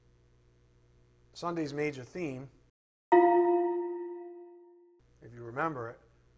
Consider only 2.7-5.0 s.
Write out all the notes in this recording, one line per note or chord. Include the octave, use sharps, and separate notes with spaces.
E4 F4 F5 A#5